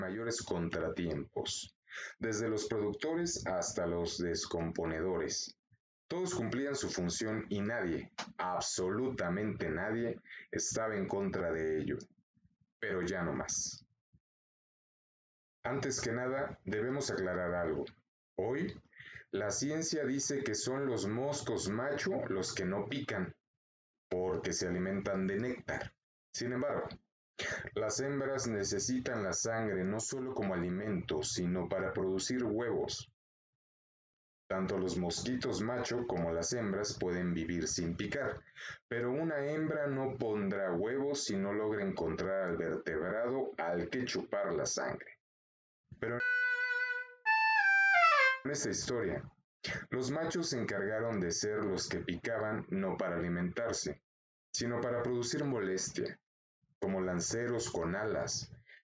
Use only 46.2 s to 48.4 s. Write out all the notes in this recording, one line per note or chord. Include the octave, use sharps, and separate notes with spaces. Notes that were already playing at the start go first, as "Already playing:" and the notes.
Already playing: B4
A5
G5
F5
E5
D5
C5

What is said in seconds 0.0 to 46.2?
mayores contratiempos, desde los productores hasta los descomponedores. Todos cumplían su función y nadie, absolutamente nadie, estaba en contra de ello. Pero ya no más. Antes que nada, debemos aclarar algo. Hoy la ciencia dice que son los moscos macho los que no pican, porque se alimentan de néctar. Sin embargo, las hembras necesitan la sangre no solo como alimento, sino para producir huevos. Tanto los mosquitos macho como las hembras pueden vivir sin picar, pero una hembra no pondrá huevos si no logra encontrar al vertebrado al que chupar la sangre. Pero